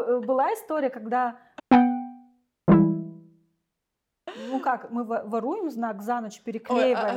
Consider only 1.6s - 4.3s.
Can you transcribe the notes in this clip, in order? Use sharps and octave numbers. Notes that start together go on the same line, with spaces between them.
B3 F#5 G5
E3 G3 G#3 E4